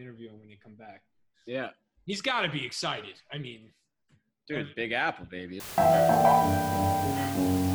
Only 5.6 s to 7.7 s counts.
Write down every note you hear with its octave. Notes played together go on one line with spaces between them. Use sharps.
E3 E5 G5
D5 F#5
A#3 E5 G5
G5 B5
G2
G2
C#3
F#2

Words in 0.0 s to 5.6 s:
interview him when they come back. Yeah, He's got to be excited. I mean, dude, Big Apple, baby.